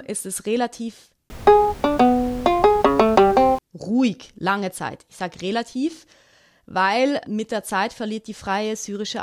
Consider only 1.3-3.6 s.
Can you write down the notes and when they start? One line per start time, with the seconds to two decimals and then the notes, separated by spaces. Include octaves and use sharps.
1.47 G#4
1.84 D4
1.99 B3
2.46 F4
2.64 G#4
2.84 C#3
2.99 A3
3.17 G3
3.37 C4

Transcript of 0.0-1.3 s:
ist es relativ